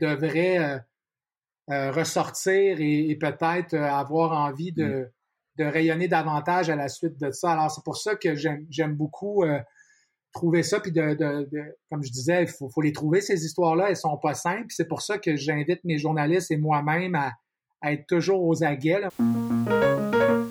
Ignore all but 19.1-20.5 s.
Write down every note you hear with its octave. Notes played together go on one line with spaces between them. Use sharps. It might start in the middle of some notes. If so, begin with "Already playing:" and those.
A#2
A#3
A#2
G#3 A#4
C#3 C#5
G#3
A#2 A#4
C#5
A#3 A#4